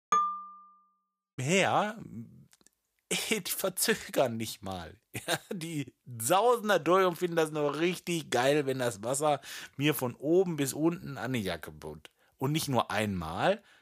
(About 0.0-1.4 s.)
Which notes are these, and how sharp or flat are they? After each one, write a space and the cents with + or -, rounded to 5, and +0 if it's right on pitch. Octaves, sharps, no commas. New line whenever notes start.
D6 +30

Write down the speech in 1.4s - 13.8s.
her, die verzögern nicht mal. Ja, die sausen da durch und finden das noch richtig geil, wenn das Wasser mir von oben bis unten an die Jacke bunt. Und nicht nur einmal,